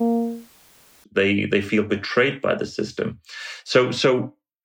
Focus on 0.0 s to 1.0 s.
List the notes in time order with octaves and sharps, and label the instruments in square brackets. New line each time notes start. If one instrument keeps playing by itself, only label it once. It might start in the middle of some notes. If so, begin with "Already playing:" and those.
Already playing: [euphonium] A#3